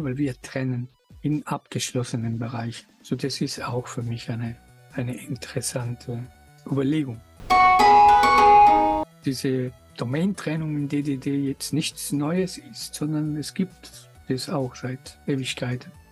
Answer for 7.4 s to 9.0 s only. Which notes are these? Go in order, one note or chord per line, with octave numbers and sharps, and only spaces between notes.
F#4 C#6
G#4 B5
B4
C#6
G#4
D#4